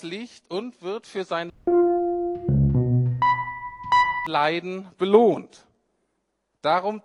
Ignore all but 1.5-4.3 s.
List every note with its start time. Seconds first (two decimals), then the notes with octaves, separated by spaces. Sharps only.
1.67 F4
2.48 C#2
2.75 B2
3.22 B5
3.92 B5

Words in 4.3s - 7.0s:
Leiden belohnt. Darum